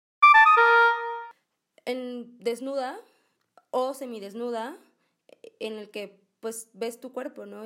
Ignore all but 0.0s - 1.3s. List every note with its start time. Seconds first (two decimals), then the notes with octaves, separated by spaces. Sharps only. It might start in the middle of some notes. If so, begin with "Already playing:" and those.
0.22 D6
0.34 A5
0.45 D#6
0.57 A#4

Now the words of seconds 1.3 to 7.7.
en desnuda o semidesnuda, en el que pues ves tu cuerpo, ¿no?